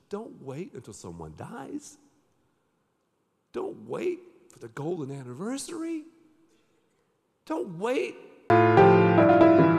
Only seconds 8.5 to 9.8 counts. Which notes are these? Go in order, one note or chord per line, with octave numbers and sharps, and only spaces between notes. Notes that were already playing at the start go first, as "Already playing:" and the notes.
Already playing: A2 F4
F3 G4
G2 E4
F4
E4
E3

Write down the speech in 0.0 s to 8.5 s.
Don't wait until someone dies. Don't wait for the golden anniversary. Don't wait